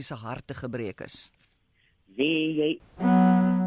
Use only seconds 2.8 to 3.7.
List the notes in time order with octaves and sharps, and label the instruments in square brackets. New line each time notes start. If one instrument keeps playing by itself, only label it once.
[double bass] F#3 [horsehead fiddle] B3